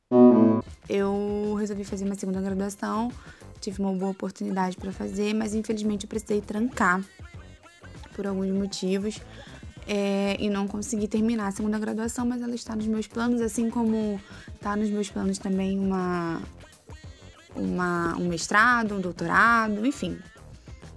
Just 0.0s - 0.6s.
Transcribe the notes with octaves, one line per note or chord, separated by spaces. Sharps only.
B2
A2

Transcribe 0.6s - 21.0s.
eu resolvi fazer uma segunda graduação. Tive uma boa oportunidade para fazer, mas infelizmente eu precisei trancar por alguns motivos é, e não consegui terminar a segunda graduação, mas ela está nos meus planos, assim como está nos meus planos também uma, uma, um mestrado, um doutorado, enfim.